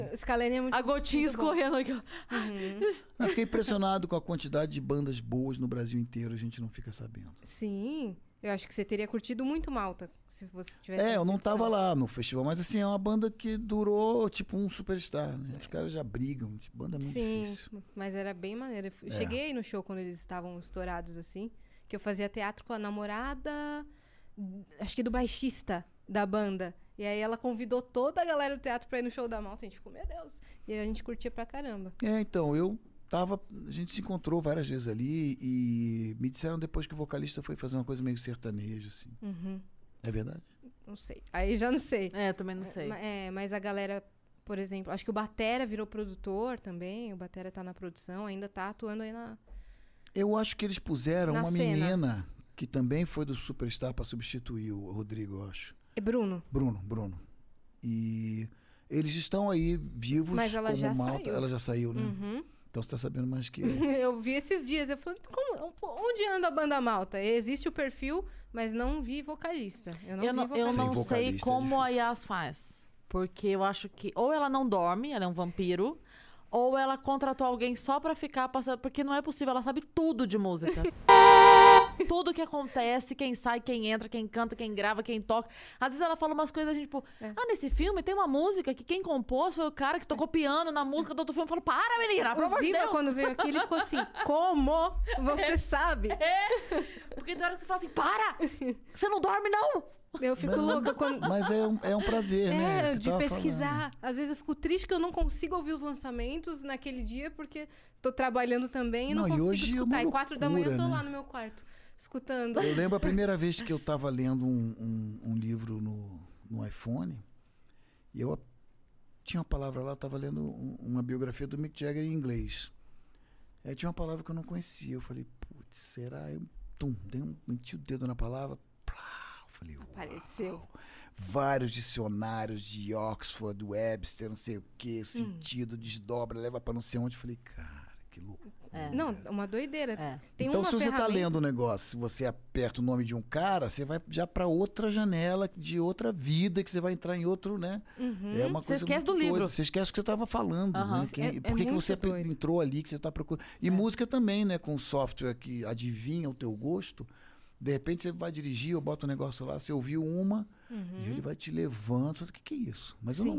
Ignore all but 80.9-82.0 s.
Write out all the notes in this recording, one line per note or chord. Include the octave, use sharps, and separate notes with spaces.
G4 A#4 B5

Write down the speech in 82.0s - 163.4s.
tudo que acontece, quem sai, quem entra, quem canta, quem grava, quem toca. Às vezes ela fala umas coisas, a gente, tipo, É. ah, nesse filme tem uma música que quem compôs foi o cara que tocou piano na música do outro filme. Eu falo, para, menina, pelo amor de Deus. quando veio aqui, ele ficou assim, como você sabe? Porque tem hora que você fala assim, para! Você não dorme, não! Eu fico louca quando... Mas é um, é um prazer, né? É, eu de pesquisar. Às vezes eu fico triste que eu não consigo ouvir os lançamentos naquele dia, porque tô trabalhando também e não, Não, e consigo hoje é escutar. uma e quatro da manhã eu tô loucura, lá né? no meu quarto, escutando. Eu lembro a primeira vez que eu estava lendo um, um- um livro no, no iPhone e eu tinha uma palavra lá, eu estava lendo um- uma biografia do Mick Jagger em inglês. Aí tinha uma palavra que eu não conhecia. Eu falei, putz, será? Eu tum, dei um, meti o dedo na palavra, plá, falei, uau. Apareceu. Vários dicionários de Oxford, Webster, não sei o que, sentido, desdobra, leva para não sei onde. Falei, cara, que loucura. É. Não, uma doideira. É. Tem então, uma se você está ferramenta- lendo um negócio, se você aperta o nome de um cara, você vai já para outra janela de outra vida, que você vai entrar em outro, né? Uhum. É uma Você coisa esquece muito do livro. doida. Você esquece o que você estava falando, Aham. né? Quem, É- é por que, que você doido. entrou ali, que você está procurando. E música também, né? Com software que adivinha o teu gosto. De repente você vai dirigir, eu boto um negócio lá, você ouviu uma e ele vai te levando. Você fala, O que, que é isso? Mas eu Uhum.